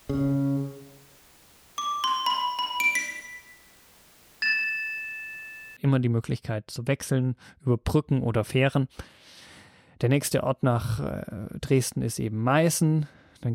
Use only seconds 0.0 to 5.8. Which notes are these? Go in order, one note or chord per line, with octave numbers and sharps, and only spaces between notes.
C#3
D6
C6
B5
B5
D7
B6
A6 E7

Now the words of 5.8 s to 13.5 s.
immer die Möglichkeit zu wechseln über Brücken oder Fähren. Der nächste Ort nach äh, Dresden ist eben Meißen. Dann